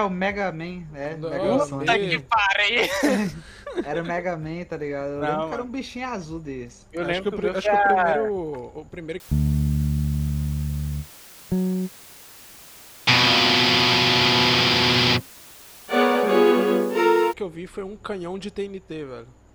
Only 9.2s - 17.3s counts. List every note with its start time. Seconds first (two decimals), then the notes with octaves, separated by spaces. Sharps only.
9.31 D2
11.52 F#3
13.08 F2 B2
15.90 B3 G#4 A#4 C#5 D5 F#5
16.26 G3 B3 F4 G#4 C#5
16.94 F4 A4 A#4 A#5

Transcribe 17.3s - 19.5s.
que eu vi foi um canhão de TNT, velho.